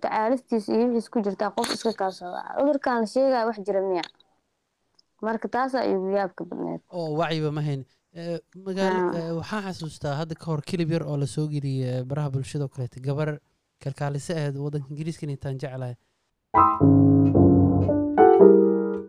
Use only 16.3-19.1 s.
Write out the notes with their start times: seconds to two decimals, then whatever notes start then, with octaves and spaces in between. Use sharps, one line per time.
16.54 G5 B5 C6 D#6 E6
16.80 G#1 C#3
17.34 G1 C#2 F#2
17.88 D4
18.18 F4 G4 A4 F#5
18.39 G3 E4 G#4 A#4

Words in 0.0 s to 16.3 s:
tacaalistiisa iyo wixiis ku jirtaa qof iska kaasoo waca cudurkan la sheegaya wax jira miya. Marka taasaa igu yaabka badneed. Oo wacyiba ma hayn. Magaalo waxaan xasuustaa hadda ka hor kilib yar oo la soo geliyay baraha bulshada oo kaleeta gabar kalkaalise ahayd waddanka ingiriiska intaan jeclahay